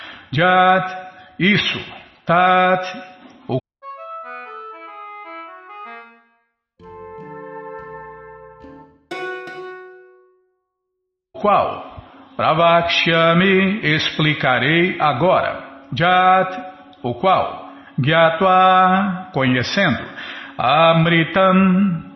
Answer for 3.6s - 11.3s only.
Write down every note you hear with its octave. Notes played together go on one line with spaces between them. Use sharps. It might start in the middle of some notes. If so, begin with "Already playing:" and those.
C#5
E5
B3
A4
E4
G#4
E4
F#4
G#4
A#3
F#1 F2 A4 C5
D#3 F#3 D4
B1 D#3
D1 D#2 C#4
F#4 B4 F#5
F#4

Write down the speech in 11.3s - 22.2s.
qual Pravakshami, explicarei agora. Jat, o qual? Gyatva, conhecendo. Amritam,